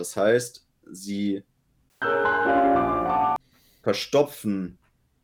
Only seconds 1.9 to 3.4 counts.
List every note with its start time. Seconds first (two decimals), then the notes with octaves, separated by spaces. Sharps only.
2.02 G#4 A#4 C#5 E6 F#6 G6
2.24 G#5 C6 F#6
2.45 C#4 F4 G4 D5 F5
2.75 A#1 D6
3.06 F#5 A5 D6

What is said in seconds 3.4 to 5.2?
verstopfen